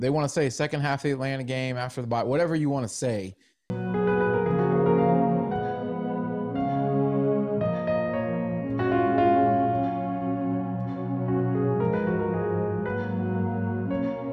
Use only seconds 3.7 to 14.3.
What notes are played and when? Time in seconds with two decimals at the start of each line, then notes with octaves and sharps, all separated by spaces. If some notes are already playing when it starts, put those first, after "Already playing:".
Already playing: A#2 F#3 B3 B4
3.94 G#4
4.07 B4
4.21 B4
4.33 A#4
4.46 C#3 F3 A#3 C#4 G#4
4.59 F#4
4.72 G#4
4.86 A#4
4.98 F5
5.51 A#2 F3 G#3 B3 F#5
6.55 C#3 G#3 C#4 F5
7.61 A#2 F3 A#3 D#5
7.87 D#5
8.13 C#5
8.66 A#2 G#3 C#4
8.79 F#4
8.91 F4
9.18 F4
9.71 A#2 F#3 C#4
10.75 B2 F#3 C#4
11.28 F#4
11.55 G#4
11.80 G#2 F3 G#3 A#4
11.93 B4
12.07 F#4
12.19 A#4
12.33 G#4
12.85 G#2 F#3 A#3 B4
13.91 B2 A#3 C#4 C#5